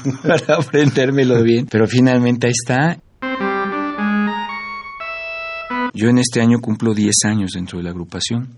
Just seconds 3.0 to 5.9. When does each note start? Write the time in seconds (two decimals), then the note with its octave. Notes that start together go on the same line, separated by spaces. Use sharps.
3.23 C4
3.40 G3
3.72 D4
3.98 G#3
4.27 A#5
4.49 C#6
5.00 E5
5.70 B3